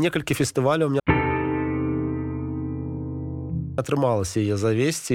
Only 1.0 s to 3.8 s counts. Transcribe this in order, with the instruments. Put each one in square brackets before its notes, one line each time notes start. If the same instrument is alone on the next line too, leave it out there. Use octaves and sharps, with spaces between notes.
[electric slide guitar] E2 C3 D#4 G4 A4 A5